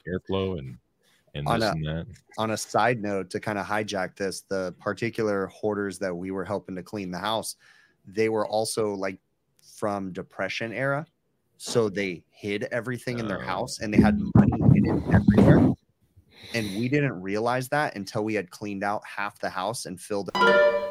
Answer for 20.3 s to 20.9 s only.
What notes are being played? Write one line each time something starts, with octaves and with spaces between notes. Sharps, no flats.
B5
A#4
D5